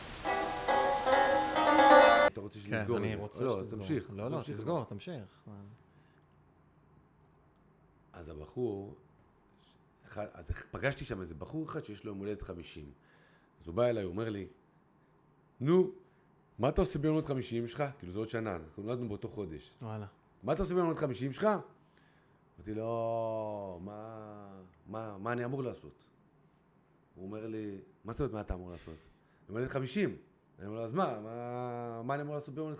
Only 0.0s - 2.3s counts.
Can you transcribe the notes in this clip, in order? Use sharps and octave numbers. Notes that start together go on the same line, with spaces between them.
E3 G3 B3
C3 D#3 G3 B3 C#4
C4
C3 D#3 G3 B3 C#4
C#3 F#3 A#3 D#4
D4
C#4
C4 D4
C#3 F#3 A#3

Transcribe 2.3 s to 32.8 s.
אתה רוצה כן, שנסגור את אני זה. רוצה לא, אז. תמשיך. לא, לא. תסגור, תמשיך. אז הבחור, אז פגשתי שם איזה בחור אחד שיש לו יום הולדת 50. אז הוא בא אליי, הוא אומר לי, נו, מה אתה עושה ביום הולדת 50 שלך? כאילו זה עוד שנה, אנחנו נולדנו באותו חודש. וואלה. מה אתה עושה ביום הולדת 50 שלך? אמרתי לו, מה, מה, מה אני אמור לעשות? הוא אומר לי, מה זאת אומרת מה אתה אמור לעשות? יום הולדת 50. אני אומר לו, אז מה, מה, מה אני אמור לעשות ביום הולדת